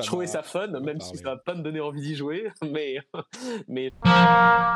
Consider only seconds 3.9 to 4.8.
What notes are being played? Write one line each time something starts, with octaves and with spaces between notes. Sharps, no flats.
F3 A#3